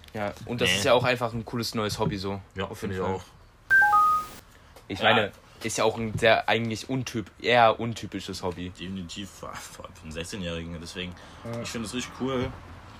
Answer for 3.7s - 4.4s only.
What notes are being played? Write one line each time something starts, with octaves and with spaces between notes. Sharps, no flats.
G6
G#5
D#6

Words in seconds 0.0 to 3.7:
Ja, und das Nee. ist ja auch einfach ein cooles neues Hobby so. Ja, finde ich auch.